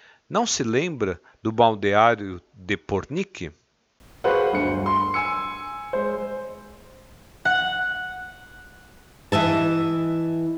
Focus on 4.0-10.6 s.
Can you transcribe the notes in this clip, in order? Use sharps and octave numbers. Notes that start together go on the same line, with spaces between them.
F#4 G#4 B4 C5 F5 F#5
G1 D2 C#7
C6
G#5 E6 C#7
G#3 C5
F#5
E3 D#5 E5 A5